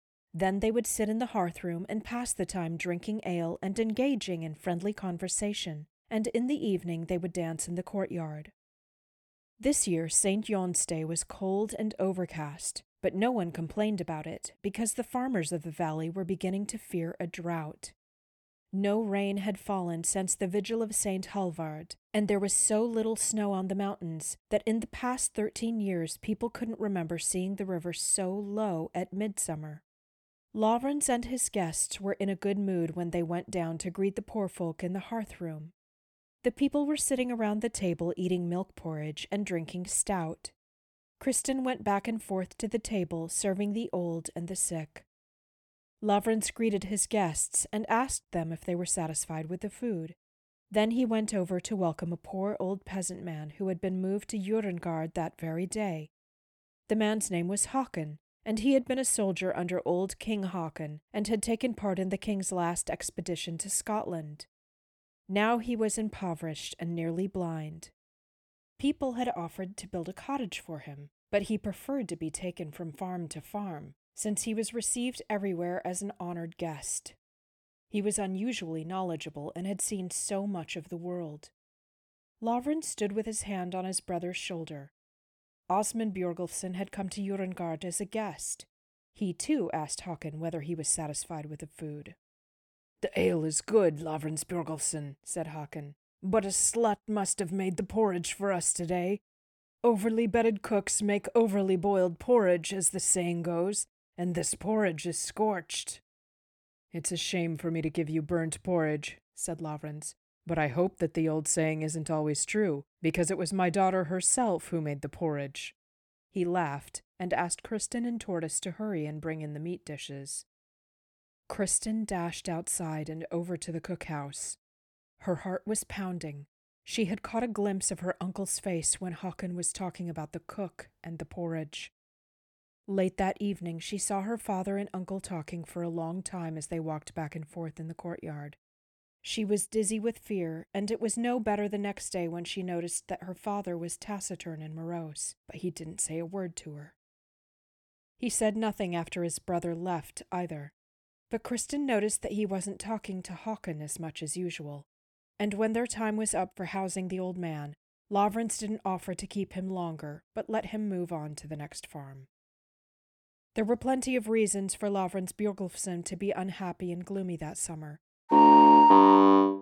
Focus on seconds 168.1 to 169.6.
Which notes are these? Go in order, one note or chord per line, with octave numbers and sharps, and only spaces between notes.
D2 A#5
G2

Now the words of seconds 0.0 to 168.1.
Then they would sit in the hearth room and pass the time drinking ale and engaging in friendly conversation, and in the evening they would dance in the courtyard. This year, St. John's Day was cold and overcast, but no one complained about it because the farmers of the valley were beginning to fear a drought. No rain had fallen since the vigil of St. Halvard, and there was so little snow on the mountains that in the past thirteen years people couldn't remember seeing the river so low at midsummer. Lavrans and his guests were in a good mood when they went down to greet the poor folk in the hearth room. The people were sitting around the table eating milk porridge and drinking stout. Kristin went back and forth to the table, serving the old and the sick. Lavrans greeted his guests and asked them if they were satisfied with the food. Then he went over to welcome a poor old peasant man who had been moved to Jørundgaard that very day. The man's name was Håkon, and he had been a soldier under old King Haakon and had taken part in the king's last expedition to Scotland. Now he was impoverished and nearly blind. People had offered to build a cottage for him, but he preferred to be taken from farm to farm, since he was received everywhere as an honored guest. He was unusually knowledgeable and had seen so much of the world. Lavrans stood with his hand on his brother's shoulder, Osmund Bjorgulfsson had come to Jørundgaard as a guest. He too asked Håkon whether he was satisfied with the food. The ale is good, Lavrans Bjorgulfsson, said Hakon, but a slut must have made the porridge for us today. Overly bedded cooks make overly boiled porridge, as the saying goes, and this porridge is scorched. It's a shame for me to give you burnt porridge, said Lavrans, but I hope that the old saying isn't always true, because it was my daughter herself who made the porridge. He laughed and asked Kristin and Tordis to hurry and bring in the meat dishes. Kristin dashed outside and over to the cookhouse. Her heart was pounding. She had caught a glimpse of her uncle's face when Hakon was talking about the cook and the porridge. Late that evening, she saw her father and uncle talking for a long time as they walked back and forth in the courtyard. She was dizzy with fear, and it was no better the next day when she noticed that her father was taciturn and morose, but he didn't say a word to her. He said nothing after his brother left either, but Kristin noticed that he wasn't talking to Hakon as much as usual, and when their time was up for housing the old man, Lavrans didn't offer to keep him longer, but let him move on to the next farm. There were plenty of reasons for Lavrans Bjorgulfsson to be unhappy and gloomy that summer,